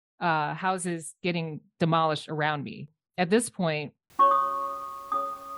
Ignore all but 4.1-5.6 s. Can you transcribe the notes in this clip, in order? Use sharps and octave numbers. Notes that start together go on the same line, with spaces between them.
C#4 F#4 C#5 C#6
D#6
C#4 G#4 C#5 D#6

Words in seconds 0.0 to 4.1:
uh houses getting demolished around me at this point